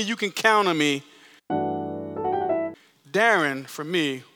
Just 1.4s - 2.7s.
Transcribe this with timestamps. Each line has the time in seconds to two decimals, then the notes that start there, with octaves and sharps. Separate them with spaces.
1.50 G2 E3 A3 D4 F#4 F#5
2.16 A4 A5
2.24 F#4 F#5
2.33 G4 G5
2.41 F#4 F#5
2.49 E4 E5